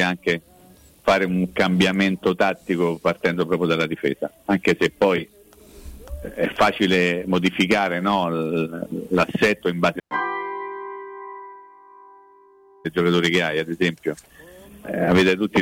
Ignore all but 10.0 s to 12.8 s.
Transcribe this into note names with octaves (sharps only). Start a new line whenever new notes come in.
G4 B5 C6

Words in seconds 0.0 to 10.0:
anche fare un cambiamento tattico partendo proprio dalla difesa, anche se poi è facile modificare no, l'assetto in base